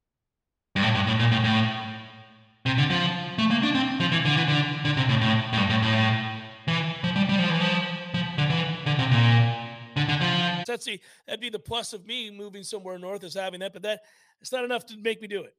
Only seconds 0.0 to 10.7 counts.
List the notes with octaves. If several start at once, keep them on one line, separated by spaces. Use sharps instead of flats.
G2
A2
G2
A2
A#2
A2
A2
C3
D3
F3
A3
A#3
D4
C4
F3
E3
D3
E3
D3
D3
C3
A2
A2
A2
G2
A2
A2
E3
F3
G3
G3
F3
E3
F3
F3
D3
E3
D3
C3
A#2
D3
D3
F3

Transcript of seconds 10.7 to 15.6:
That's the that'd be the plus of me moving somewhere north is having that. But that it's not enough to make me do it.